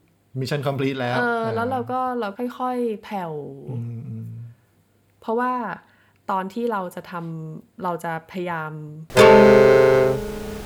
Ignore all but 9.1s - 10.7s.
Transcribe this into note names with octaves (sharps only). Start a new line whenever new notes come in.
C3 G#3 A4 C#5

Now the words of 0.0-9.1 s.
mission complete แล้ว เออ แล้วเราก็เราค่อยๆ แผ่ว อืมอืมเพราะว่าตอนที่เราจะทำเราจะพยายาม